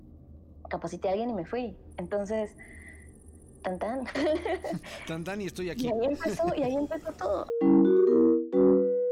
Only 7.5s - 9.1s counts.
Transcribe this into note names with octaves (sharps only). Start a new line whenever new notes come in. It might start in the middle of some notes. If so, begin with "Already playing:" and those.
Already playing: A#4
G3 C#4 E4
F#4
G4
B3 E4 A#4
G3 C#4 F#4 B4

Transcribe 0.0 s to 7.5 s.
Capacité a alguien y me fui. Entonces, tan tan. Tan tan y estoy Y aquí. ahí empezó, y ahí empezó todo.